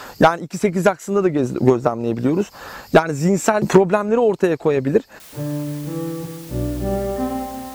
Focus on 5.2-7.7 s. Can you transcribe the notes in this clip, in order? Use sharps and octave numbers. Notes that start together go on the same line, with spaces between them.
D3
E3
B1 D4
G3
C4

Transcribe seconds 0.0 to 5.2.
Yani 2-8 aksında da gözlemleyebiliyoruz. Yani zihinsel problemleri ortaya koyabilir.